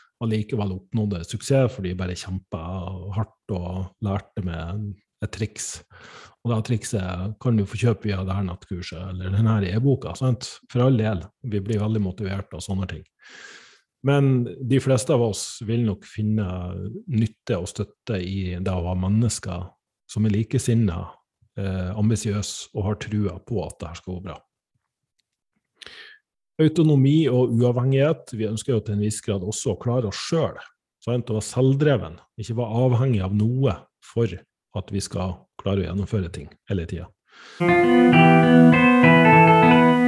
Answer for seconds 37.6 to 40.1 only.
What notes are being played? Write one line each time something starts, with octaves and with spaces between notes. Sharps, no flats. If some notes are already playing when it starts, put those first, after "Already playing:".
Already playing: F3
F4
B3
E3 G4
B3
B3 C5
E3 B4
A4
E3
A4
B3
B4